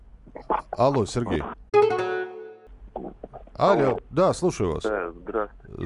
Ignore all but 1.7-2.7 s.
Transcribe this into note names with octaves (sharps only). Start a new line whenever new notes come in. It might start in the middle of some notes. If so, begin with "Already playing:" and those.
G#4
A4
F#4
F#3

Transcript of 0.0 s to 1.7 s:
Алло, Сергей.